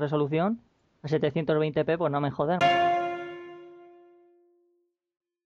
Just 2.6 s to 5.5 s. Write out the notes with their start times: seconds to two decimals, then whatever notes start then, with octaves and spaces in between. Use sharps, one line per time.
2.61 F4 C#5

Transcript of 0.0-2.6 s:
resolución, a 720p, pues no me joder,